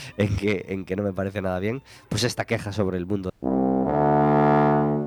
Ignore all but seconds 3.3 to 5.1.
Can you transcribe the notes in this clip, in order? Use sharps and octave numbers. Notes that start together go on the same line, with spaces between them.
C2
D2